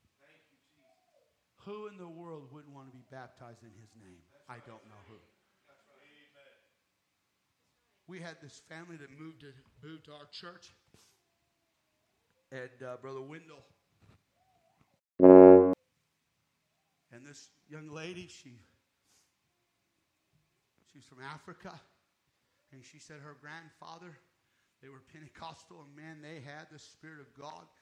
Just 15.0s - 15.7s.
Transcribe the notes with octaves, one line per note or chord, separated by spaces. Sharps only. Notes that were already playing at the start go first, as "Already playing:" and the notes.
F#2